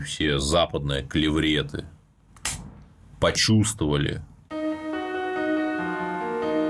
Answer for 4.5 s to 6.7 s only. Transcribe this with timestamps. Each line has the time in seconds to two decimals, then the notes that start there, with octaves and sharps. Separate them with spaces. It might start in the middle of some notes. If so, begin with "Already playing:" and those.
4.51 D#4
4.72 D#4
4.93 F#4
5.14 F#4
5.36 D#4
5.57 F#4
5.78 F3
5.99 F3
6.21 A#3
6.42 D#4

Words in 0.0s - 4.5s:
все западные клевреты почувствовали,